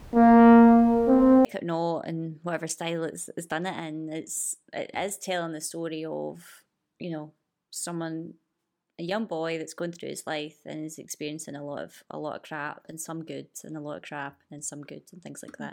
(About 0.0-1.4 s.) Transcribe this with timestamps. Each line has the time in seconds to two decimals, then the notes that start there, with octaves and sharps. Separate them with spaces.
0.15 A#3
1.08 C4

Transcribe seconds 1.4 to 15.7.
cut no and whatever style it's, it's done it in, it's it is telling the story of you know someone a young boy that's going through his life and is experiencing a lot of a lot of crap and some good and a lot of crap and some good and things like that.